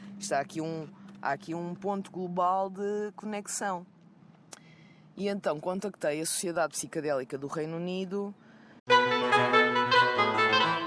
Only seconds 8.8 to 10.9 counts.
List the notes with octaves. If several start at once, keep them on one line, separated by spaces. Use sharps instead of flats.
B2 B4
B2 A4
B2
G#4
B2
B2 A4
B2
B4
B2 C5
B4
B2
A2 G#4
A2 A4
A2 C5
B4
E3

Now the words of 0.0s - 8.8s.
Está aqui um, há aqui um ponto global de conexão. E então contactei a Sociedade Psicadélica do Reino Unido